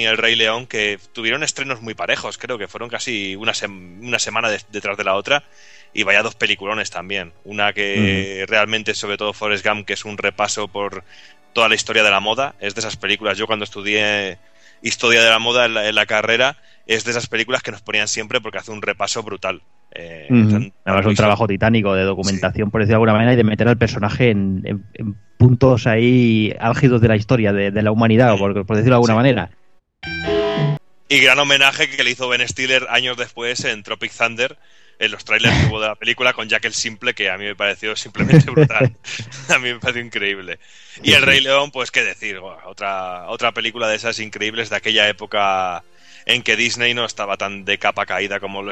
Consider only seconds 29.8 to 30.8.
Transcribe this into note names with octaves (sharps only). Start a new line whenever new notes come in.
E2 E3 G5
A1 D#3 G#3 E4 G#4 E5
G5 B5
D3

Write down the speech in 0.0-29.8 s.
y el Rey León, que tuvieron estrenos muy parejos, creo que fueron casi una, sem- una semana de- detrás de la otra. Y vaya dos peliculones también. Una que realmente, sobre todo Forrest Gump, que es un repaso por toda la historia de la moda. Es de esas películas. Yo cuando estudié historia de la moda en la, en la carrera, es de esas películas que nos ponían siempre porque hace un repaso brutal. Eh, Ujú. tan- Además, un trabajo titánico de documentación, por decirlo de alguna manera, y de meter al personaje en, en- en puntos ahí álgidos de la historia, de, de la humanidad, por, por decirlo de alguna Sí. manera.